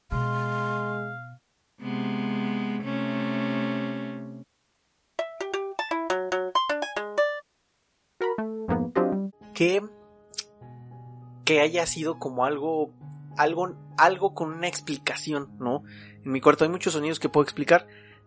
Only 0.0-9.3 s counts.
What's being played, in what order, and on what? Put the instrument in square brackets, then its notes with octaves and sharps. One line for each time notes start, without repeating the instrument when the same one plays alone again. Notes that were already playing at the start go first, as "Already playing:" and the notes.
[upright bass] B2 [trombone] G#3 [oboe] F5 [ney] C6
[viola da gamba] C3 G#3 B3
C3 A3 C#4
[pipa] E5
G4
G4
A5
E4
F#3
F#3
C6
D4
G#5
G#3
D5
[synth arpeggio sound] F#4 A#4 A#5 B5
A3
F2 G#2 A#3 B3
F#3 C4 D4 F4 G4 D#5
G3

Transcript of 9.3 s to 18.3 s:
que que haya sido como algo algo algo con una explicación, ¿no? En mi cuarto hay muchos sonidos que puedo explicar.